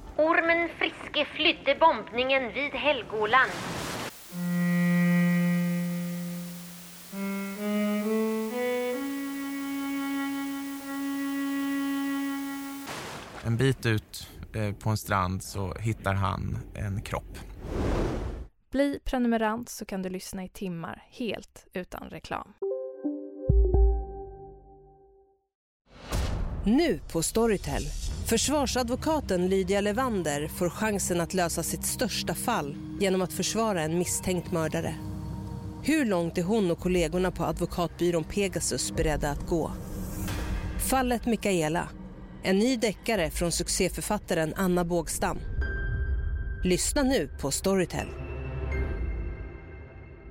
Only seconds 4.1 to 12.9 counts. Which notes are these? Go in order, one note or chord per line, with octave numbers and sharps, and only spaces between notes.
F3
G3
G#3
A3
B3
C#4
C#4